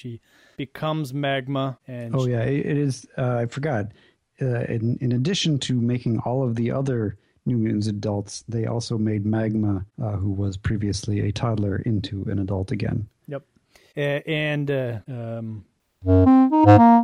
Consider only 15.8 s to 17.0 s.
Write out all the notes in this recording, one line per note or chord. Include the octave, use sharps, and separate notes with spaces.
F#2
C4
D#4
G#2
A#3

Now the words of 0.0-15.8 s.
She becomes Magma, and Oh she- yeah, it is. Uh, I forgot. Uh, in in addition to making all of the other New Mutants adults, they also made Magma, uh, who was previously a toddler, into an adult again. Yep. Uh, and uh, um,